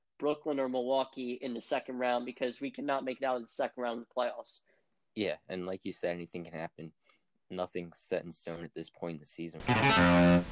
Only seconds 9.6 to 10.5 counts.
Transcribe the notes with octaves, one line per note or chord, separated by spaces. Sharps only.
B2
A2
C#3
A3
F2